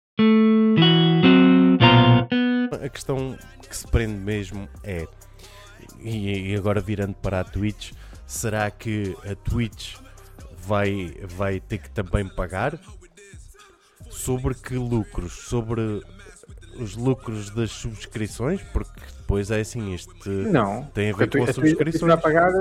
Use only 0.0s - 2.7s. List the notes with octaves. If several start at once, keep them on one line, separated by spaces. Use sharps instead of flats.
A3
E3 F#4
F#3 C4 F#4
B1 A#2 B3 F4 C5 A#5
B3